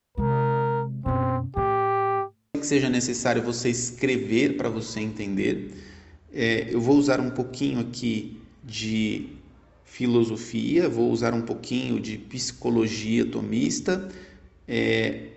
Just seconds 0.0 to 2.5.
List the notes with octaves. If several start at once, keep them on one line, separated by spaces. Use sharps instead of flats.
C3 G#3 A#4
F#2 B2 C4
A2 G4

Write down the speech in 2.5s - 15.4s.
que seja necessário você escrever para você entender. É, eu vou usar um pouquinho aqui de filosofia, vou usar um pouquinho de psicologia tomista, é,